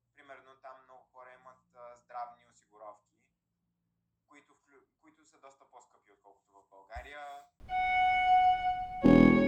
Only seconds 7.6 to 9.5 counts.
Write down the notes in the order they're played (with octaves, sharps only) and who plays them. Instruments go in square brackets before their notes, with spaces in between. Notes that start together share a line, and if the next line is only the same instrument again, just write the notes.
[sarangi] F#5
[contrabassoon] E1 [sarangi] C#5